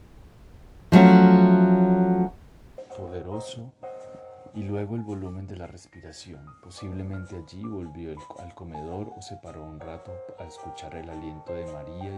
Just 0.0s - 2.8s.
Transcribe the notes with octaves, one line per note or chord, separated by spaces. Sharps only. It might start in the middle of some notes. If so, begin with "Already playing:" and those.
F3 F#3 A3 C#4